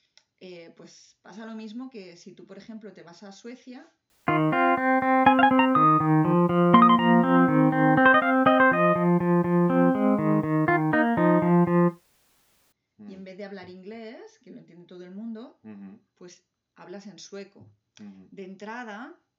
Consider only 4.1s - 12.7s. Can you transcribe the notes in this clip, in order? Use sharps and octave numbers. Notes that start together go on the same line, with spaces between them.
D#3 F4
C4 F4
C4
C4
C4 G#5
F5
G#5
C4
A#5
D#3 D#6
D#3
F3
F3
A#3 C6
D#6
C6
F3 A#5
C4
D#3
C4
C4
C5
D#5
C4 F5
C4 D#5
C5
F3 D#5
F3
F3
F3
C4
G#3
D#3
D#3
D#3 F4
A#3 D#4
F3 D#4
F3
F3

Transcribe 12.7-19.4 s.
y en Mm. vez de hablar inglés, que lo entiende todo el mundo, pues hablas en sueco. De entrada,